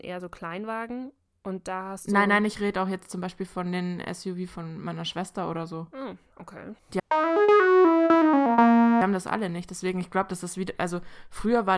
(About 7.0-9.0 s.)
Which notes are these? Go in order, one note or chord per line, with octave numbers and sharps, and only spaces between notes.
D#4
E4
G#4
G#4
F#4
E4
E4
D#4
C#4
A#3
A#3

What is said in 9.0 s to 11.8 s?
haben das alle nicht. Deswegen, ich glaube, das ist wieder. Also, früher war